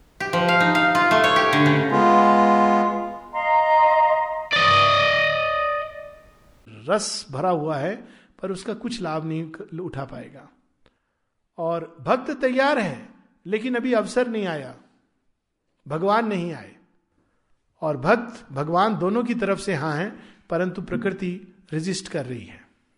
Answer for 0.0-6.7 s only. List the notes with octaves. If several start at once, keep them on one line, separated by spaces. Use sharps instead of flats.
G4
F3
F5
D#4
F5
F4
A3
C#5
G4
D3
C#3
G#3 B3 F4
D#5 F5 A#5 C6
D5 D#5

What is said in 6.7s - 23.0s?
रस भरा हुआ है, पर उसका कुछ लाभ नहीं उठा पाएगा। और भक्त तैयार है, लेकिन अभी अवसर नहीं आया। भगवान नहीं आए। और भक्त, भगवान दोनों की तरफ़ से हाँ है, परंतु प्रकृति रेजिस्ट कर रही है।